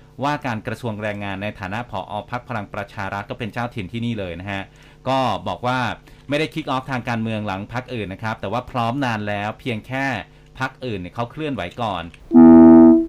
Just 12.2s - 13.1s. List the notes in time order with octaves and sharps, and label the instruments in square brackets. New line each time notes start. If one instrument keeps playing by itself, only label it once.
[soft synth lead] B3 [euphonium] E4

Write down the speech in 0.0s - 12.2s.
ว่าการกระทรวงแรงงานในฐานะผอพักพลังประชารัฐก็เป็นเจ้าถิ่นที่นี่เลยนะฮะก็บอกว่าไม่ได้คิกออฟทางการเมืองหลังพักอื่นนะครับ แต่ว่าพร้อมนานแล้วเพียงแค่พักอื่นเนี่ยเขาเคลื่อนไหวก่อน